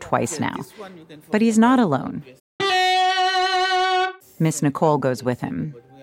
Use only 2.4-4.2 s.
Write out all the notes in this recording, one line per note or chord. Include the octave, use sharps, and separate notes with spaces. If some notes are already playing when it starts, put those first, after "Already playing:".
G4
F#4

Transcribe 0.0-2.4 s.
twice now, but he's not alone.